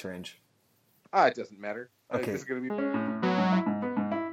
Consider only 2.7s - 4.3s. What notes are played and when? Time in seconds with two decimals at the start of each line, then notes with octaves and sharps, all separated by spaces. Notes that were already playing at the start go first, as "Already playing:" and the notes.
Already playing: G#3
2.78 C#4
2.94 A2
3.08 A2
3.22 F#3 B3
3.38 G#2
3.52 E4
3.66 G#2
3.82 B3
3.97 G#2
4.12 E4